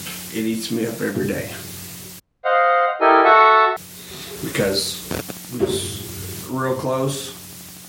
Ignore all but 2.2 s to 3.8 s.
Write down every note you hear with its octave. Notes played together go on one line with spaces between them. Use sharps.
C5 D#5 F5 F#5
E4 G4 A4 A#4 D#5 G#5
F#4 A4 E5 F#5 A5 C#6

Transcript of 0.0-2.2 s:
it eats me up every day.